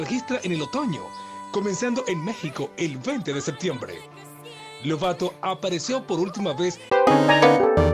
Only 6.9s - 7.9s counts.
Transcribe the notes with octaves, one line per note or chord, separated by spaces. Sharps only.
G4 B4 C5
D3 C4 C#4 D#4 G#4
D5 G#5 A#5
A#3 B3 C#4 C#7
G4 A4
E2 D#3 D5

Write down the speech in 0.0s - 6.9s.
registra en el otoño, comenzando en México el 20 de septiembre. Lovato apareció por última vez